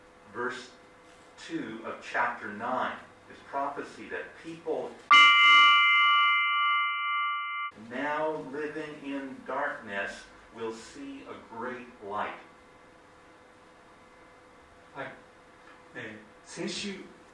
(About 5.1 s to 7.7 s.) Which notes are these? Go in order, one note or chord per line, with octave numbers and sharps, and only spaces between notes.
D6 F6 C7 D7 F#7